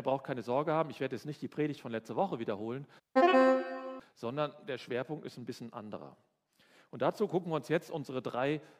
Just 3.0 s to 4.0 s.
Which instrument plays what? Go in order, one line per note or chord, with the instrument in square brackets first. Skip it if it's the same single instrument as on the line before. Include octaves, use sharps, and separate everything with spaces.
[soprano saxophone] C4
F4
F#4
C4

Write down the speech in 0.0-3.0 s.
Ihr braucht keine Sorge haben, ich werde jetzt nicht die Predigt von letzter Woche wiederholen,